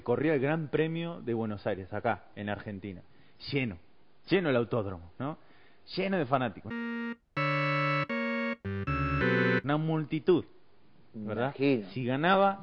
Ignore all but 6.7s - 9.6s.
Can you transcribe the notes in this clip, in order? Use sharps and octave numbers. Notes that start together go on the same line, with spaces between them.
A#3
D3 C#5 B5 E6
A#3 C#5
G2
D2 C#3 E6
B2 F#3 C4 G4 A4 B4